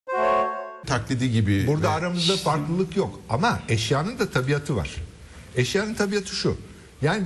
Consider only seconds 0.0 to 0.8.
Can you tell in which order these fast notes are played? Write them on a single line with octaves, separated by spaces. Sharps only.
C5 F#4 A3 C#5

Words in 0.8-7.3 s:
taklidi gibi. burada ve- aramızda farklılık yok. Ama eşyanın da tabiatı var. Eşyanın tabiatı şu. Yani